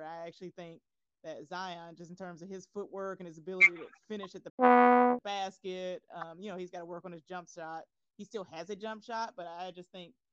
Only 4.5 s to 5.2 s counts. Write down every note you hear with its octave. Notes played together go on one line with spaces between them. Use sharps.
B3